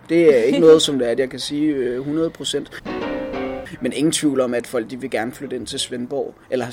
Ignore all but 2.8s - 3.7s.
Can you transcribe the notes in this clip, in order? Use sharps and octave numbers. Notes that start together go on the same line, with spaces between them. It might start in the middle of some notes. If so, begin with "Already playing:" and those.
G#3 B3 C#4 D#4 F#4
G#3 C4 D4 D#4 A#4 E5
C4 G4 C#5 F5 F#5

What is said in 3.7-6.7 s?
men ingen tvivl om, at folk de vil gerne flytte ind til Svendborg, eller have